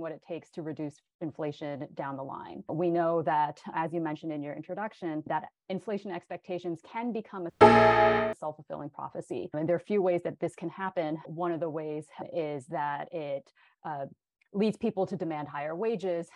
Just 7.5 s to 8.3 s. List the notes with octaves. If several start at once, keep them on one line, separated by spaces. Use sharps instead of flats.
A#1 G#4 A4